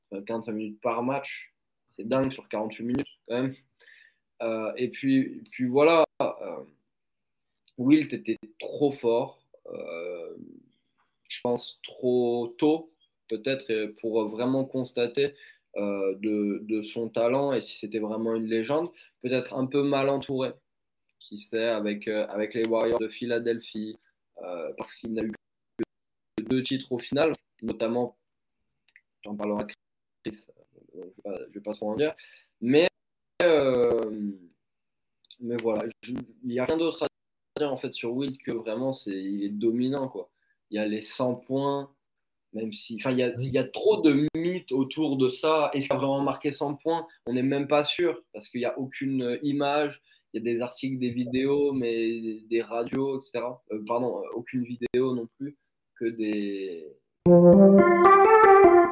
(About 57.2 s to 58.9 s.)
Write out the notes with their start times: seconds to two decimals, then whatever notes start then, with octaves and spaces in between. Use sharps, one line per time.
57.26 F3
57.53 G3
57.78 F4
58.05 G4
58.25 A4
58.43 G4
58.64 F4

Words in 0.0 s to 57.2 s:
45 minutes par match. C'est dingue sur 48 minutes quand même. Euh, et puis, puis voilà, Wilt était trop fort je pense, trop tôt, peut-être, pour vraiment constater euh, de, son talent et si c'était vraiment une légende, peut-être un peu mal entouré, qui sait, avec, euh, avec les Warriors de Philadelphie, euh, parce qu'il n'a eu que deux titres au final, notamment, j'en parlerai Chris, je ne vais, pas trop en dire, mais, mais voilà, il n'y a rien d'autre à dire en fait sur Will que vraiment, c'est, il est dominant, quoi. Il y a les 100 points, même si. Enfin, il y a, il y a trop de mythes autour de ça. Est-ce qu'il a vraiment marqué 100 points? On n'est même pas sûr, parce qu'il n'y a aucune image. Il y a des articles, des vidéos, mais des radios, etc. Euh, pardon, euh, aucune vidéo non plus, que des,